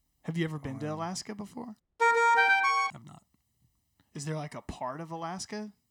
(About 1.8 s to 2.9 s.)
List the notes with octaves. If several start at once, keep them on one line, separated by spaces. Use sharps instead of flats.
A#4
A#4
G5
G5
C#6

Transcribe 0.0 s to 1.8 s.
Have you ever been to Alaska before?